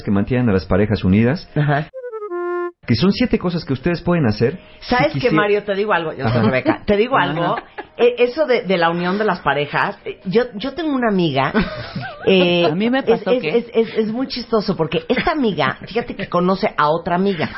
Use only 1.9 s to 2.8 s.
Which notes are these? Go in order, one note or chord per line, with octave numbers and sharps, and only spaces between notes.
C5
B4
A4
G#4
F4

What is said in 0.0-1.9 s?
que mantienen a las parejas unidas, Ajá.